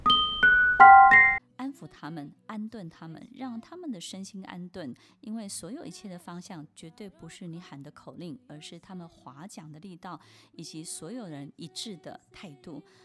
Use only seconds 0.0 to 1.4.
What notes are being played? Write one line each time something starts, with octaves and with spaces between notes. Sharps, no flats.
D#6 G7
F#6
F#5 G5 C6 F6 B6
A#6 C7